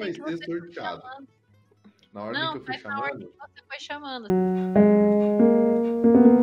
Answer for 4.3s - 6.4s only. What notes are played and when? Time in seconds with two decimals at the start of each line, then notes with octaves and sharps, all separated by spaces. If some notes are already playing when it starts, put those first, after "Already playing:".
Already playing: F#3
4.76 G#3
5.39 A#3
6.04 A#3
6.15 B3
6.25 A#3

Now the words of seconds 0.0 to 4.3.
vai ser sorteado. chamando. Na ordem Não, que eu fui faz na ordem chamando. que você foi chamando.